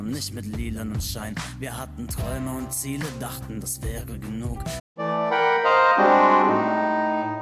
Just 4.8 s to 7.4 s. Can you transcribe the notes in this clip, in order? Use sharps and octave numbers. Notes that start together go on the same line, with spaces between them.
E3 A3 D5
A#4 F#5 G5 B5
C5 D#5 F5 A#5
G3 G#3 C4 D4 F#4
A2 D#4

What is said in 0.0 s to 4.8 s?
und nicht mit lilanen Schein. Wir hatten Träume und Ziele, dachten, das wäre genug.